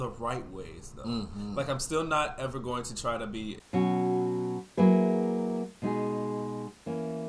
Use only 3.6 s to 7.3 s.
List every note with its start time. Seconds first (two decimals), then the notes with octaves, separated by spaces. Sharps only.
3.73 B2 F#3 C#4 F#4
4.77 F#3 A#3 E4 G#4 B4
5.82 B2 G#3 D#4 G#4
6.86 E3 A#3 C#4